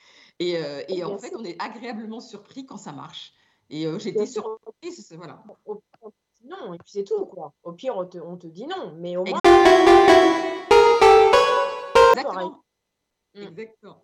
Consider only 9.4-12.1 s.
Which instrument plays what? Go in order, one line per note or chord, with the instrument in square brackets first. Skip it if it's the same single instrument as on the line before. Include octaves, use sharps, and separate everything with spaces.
[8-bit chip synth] F4 G4
E4 F#4
F4 G4
E4 F#4
G#4 A#4
G4 A4
B4 C#5
A#4 C5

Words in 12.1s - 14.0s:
Mm. Exactement.